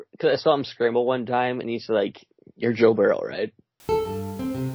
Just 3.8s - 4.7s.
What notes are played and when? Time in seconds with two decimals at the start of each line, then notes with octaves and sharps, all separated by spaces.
3.89 A4
4.05 G2
4.39 C4
4.55 C3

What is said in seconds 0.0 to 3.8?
cause I saw him scramble one time and he's like, you're Joe Burrow, right?